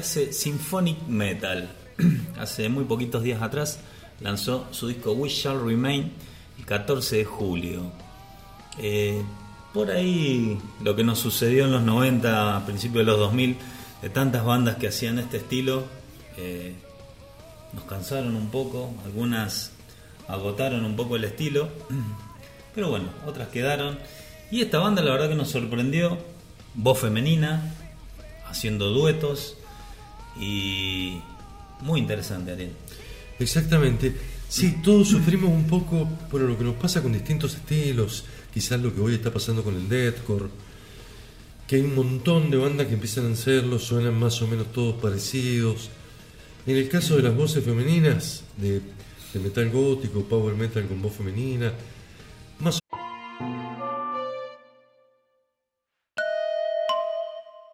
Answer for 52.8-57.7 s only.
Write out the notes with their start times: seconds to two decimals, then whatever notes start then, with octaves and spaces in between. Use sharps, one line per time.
52.93 A#3 F4 B5
53.40 B2 A4
53.79 D4 C#5
54.13 C5 D5
56.18 D#5 E5 F#6
56.89 C6